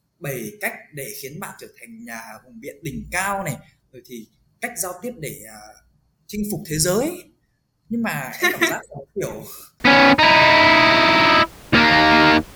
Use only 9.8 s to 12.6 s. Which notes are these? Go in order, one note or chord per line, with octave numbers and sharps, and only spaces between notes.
B3 C#4
D#4 E4
D#2 A#3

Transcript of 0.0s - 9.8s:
bảy cách để khiến bạn trở thành nhà hùng biện đỉnh cao này rồi thì cách giao tiếp để uh, chinh phục thế giới. Nhưng mà em cảm giác nó kiểu